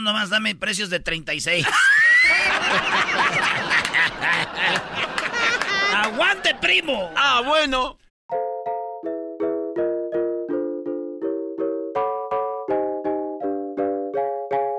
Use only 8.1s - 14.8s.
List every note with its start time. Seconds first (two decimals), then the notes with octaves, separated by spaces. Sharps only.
8.29 A4 C5 F5 A#5
8.66 A4 C5 F5 A#5
9.03 E4 G#4 B4 E5
9.40 E4 G#4 B4 E5
9.76 F4 A#4 D#5
10.12 F4 A#4 D#5
10.49 D4 F4 A4 C5
10.86 D4 F4 A4 C5
11.22 E4 G4 A#4 C#5
11.58 E4 G4 A#4 C#5
11.95 A4 C#5 F#5 B5 D6
12.31 A4 C#5 F#5 B5 D6
12.68 D#4 G4 C5 D#5 G#5
13.04 D#4 G4 C5 D#5 G#5
13.40 D4 G4 B4 D5 F5
13.77 D4 G4 B4 D5 F5
14.14 G#4 C#5 F5 G#5
14.51 G#4 C#5 F5 G#5